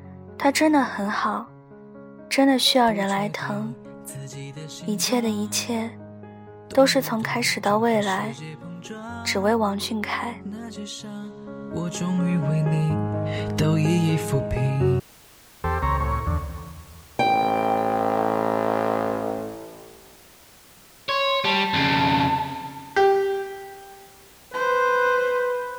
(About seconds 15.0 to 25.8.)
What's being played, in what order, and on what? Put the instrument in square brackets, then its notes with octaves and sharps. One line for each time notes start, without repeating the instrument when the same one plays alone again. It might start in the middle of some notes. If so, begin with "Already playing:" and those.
[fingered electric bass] E2 [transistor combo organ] G4 A4 C5
[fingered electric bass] C#2 [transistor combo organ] C4 C#5 A#5
[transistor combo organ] A2 C#5
[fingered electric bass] E2 E3 [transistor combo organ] D3
[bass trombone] A1 [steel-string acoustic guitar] G5
[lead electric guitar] C#5 [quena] C6
[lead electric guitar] G3 [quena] A5
[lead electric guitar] F2 C#3
[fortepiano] G4
[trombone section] B4 [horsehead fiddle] C5